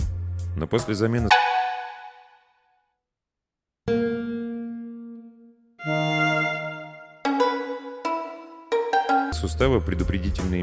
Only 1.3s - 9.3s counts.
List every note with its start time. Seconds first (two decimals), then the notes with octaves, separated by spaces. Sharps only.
1.31 B4 F#5 G#5 A5
3.88 A#3
5.84 D#3 F5
7.25 C#4
7.40 B4
8.05 E4
8.72 A#4
8.93 G5
9.09 C#4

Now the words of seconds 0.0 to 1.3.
но после замены